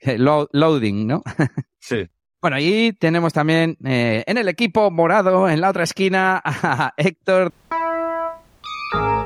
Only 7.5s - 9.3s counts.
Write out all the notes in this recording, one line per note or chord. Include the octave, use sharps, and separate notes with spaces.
E4
D6 D#6 C#7
A1 G#4 A#4 D6 E6